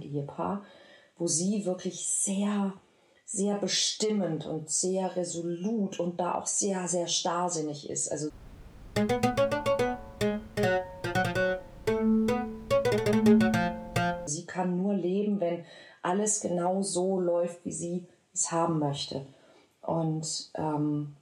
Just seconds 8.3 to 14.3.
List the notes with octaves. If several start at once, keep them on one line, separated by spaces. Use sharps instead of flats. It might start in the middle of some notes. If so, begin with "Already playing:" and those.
G#3
B3
B3
C#4
D4
C#4
B3
G#3
G#3
F#3
F3
F#3
F3
F#3
A3
B3
C#4
B3
G#3
A3
G#3
A3
G#3
F#3
F3
F3